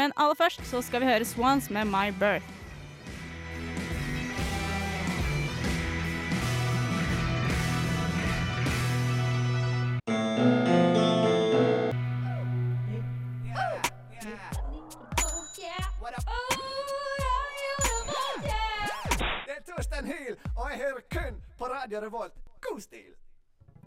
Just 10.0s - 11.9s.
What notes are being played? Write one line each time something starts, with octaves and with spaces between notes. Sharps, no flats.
A2
B1
F3
A3
A2
B1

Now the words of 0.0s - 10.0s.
Men aller først så skal vi høre Swans med 'My Birth'.